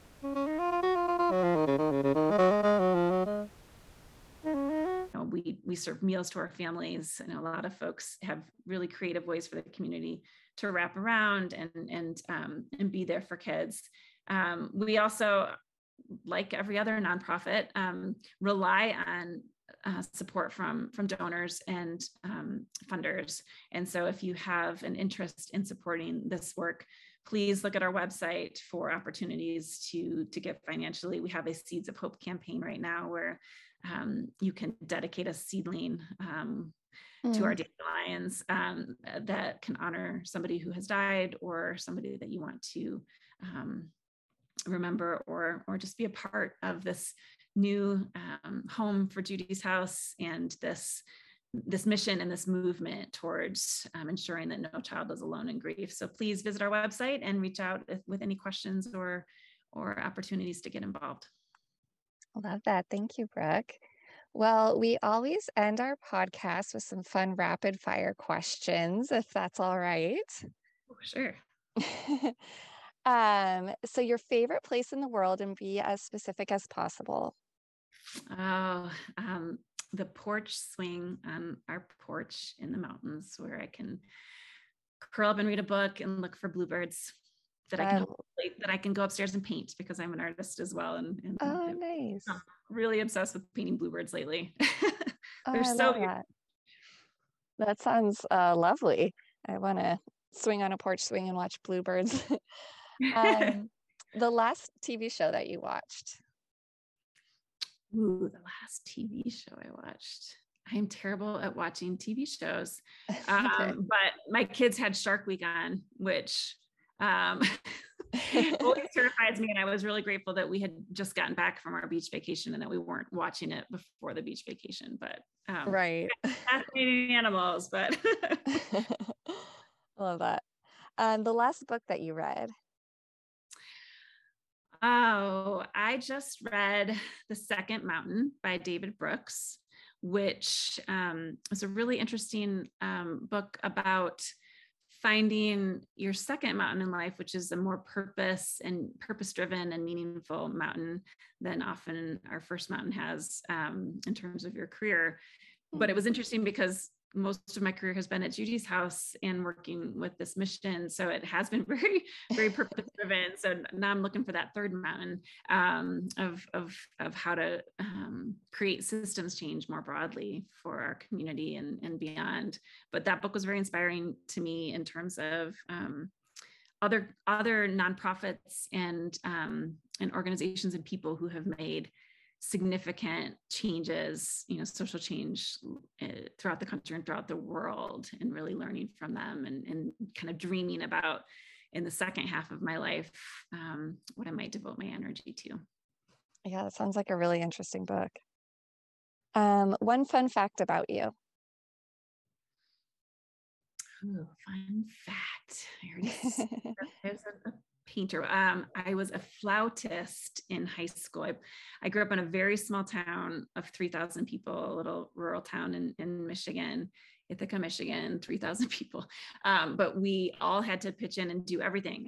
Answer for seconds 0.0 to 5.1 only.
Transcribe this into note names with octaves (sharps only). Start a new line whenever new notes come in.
C#4
C#4
D#4
F4
F4
F#4
F4
F4
F4
F#3
F3
D#3
C#3
D#3
C#3
C#3
D#3
G#3
F#3
G#3
G#3
F#3
F3
F#3
G#3
D#4
C#4
D#4
F#4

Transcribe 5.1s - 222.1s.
know we we serve meals to our families and a lot of folks have really creative ways for the community to wrap around and and um, and be there for kids. Um, we also like every other nonprofit um, rely on uh, support from from donors and um, funders. And so, if you have an interest in supporting this work, please look at our website for opportunities to to give financially. We have a Seeds of Hope campaign right now where um, you can dedicate a seedling. Um, mm. To our mm. dandelions um, that can honor somebody who has died or somebody that you want to um, remember or or just be a part of this new um, home for Judi's house and this this mission and this movement towards um, ensuring that no child is alone in grief. So please visit our website and reach out if, with any questions or or opportunities to get involved. Love that. Thank you, Brook. Well, we always end our podcast with some fun rapid fire questions, if that's all right. Oh, sure. um, so, your favorite place in the world and be as specific as possible. Oh, um, the porch swing on our porch in the mountains where I can curl up and read a book and look for bluebirds that I can that I can go upstairs and paint because I'm an artist as well. And, and oh, nice! I'm really obsessed with painting bluebirds lately. Oh, They're oh, so that. that. sounds uh, lovely. I want to swing on a porch swing and watch bluebirds. um, the last TV show that you watched. Ooh, the last TV show I watched. I'm terrible at watching TV shows. Um, okay. But my kids had Shark Week on, which um, always terrifies me. And I was really grateful that we had just gotten back from our beach vacation and that we weren't watching it before the beach vacation. But um, right, fascinating animals. But I love that. Um, the last book that you read. Oh, I just read The Second Mountain by David Brooks, which um, is a really interesting um, book about finding your second mountain in life, which is a more purpose and purpose driven and meaningful mountain than often our first mountain has um, in terms of your career. But it was interesting because most of my career has been at Judi's house and working with this mission. So it has been very, very purpose driven. So now I'm looking for that third mountain um, of, of, of how to um, create systems change more broadly for our community and, and beyond. But that book was very inspiring to me in terms of um, other other nonprofits and um, and organizations and people who have made significant changes, you know, social change uh, throughout the country and throughout the world, and really learning from them and, and kind of dreaming about in the second half of my life um, what I might devote my energy to. Yeah, that sounds like a really interesting book. Um, one fun fact about you. Oh, fun fact. There's a painter. Um, I was a flautist in high school. I, I, grew up in a very small town of 3,000 people, a little rural town in, in Michigan, Ithaca, Michigan, 3,000 people. Um, but we all had to pitch in and do everything.